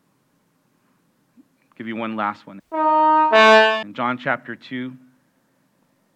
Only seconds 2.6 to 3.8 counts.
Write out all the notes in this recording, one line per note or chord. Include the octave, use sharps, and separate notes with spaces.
D#4
A3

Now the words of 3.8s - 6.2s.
In John chapter 2,